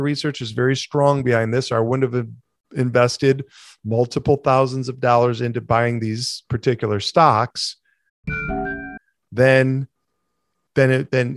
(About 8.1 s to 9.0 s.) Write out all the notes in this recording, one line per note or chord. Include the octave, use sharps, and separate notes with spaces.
D3 F6 F#6 D7
A3 C#4 G4 E5 F#5
G6